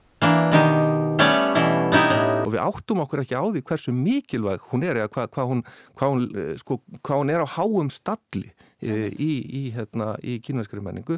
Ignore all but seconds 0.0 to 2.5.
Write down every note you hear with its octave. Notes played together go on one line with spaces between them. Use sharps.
E3 A#3 D4
B2 D#3 G4
G3 A3 B3 C#4 C#5 D5
B2 E3 E4
B3 D#4 E4 G4
A2